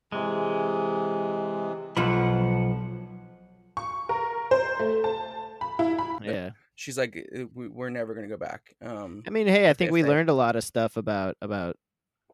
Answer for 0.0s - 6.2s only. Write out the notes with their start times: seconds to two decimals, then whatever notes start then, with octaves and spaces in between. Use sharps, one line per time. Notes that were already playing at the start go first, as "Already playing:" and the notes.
0.12 C3 E3 G#3
1.97 B1 F3 F#5 B5
3.77 C#6
4.09 A#4
4.51 C5
4.79 A3
5.04 A5
5.61 B5
5.79 E4
5.99 B5